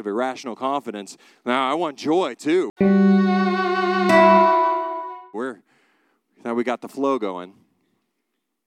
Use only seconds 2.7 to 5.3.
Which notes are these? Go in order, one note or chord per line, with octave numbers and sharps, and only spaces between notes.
G3 F#4
E4